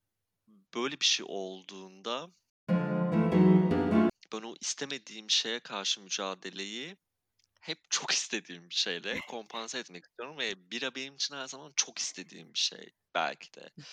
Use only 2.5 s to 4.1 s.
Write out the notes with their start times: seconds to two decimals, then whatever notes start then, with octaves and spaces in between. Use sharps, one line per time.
2.68 D3 F3 G#3
3.12 E3 F3 A3 E4
3.32 E3 F#3 D#4 F#4 G#4 E5
3.71 A#3 B3 D4 G4 G#4
3.91 G#3 A3 C#4 E4 F4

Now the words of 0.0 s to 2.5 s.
böyle bir şey olduğunda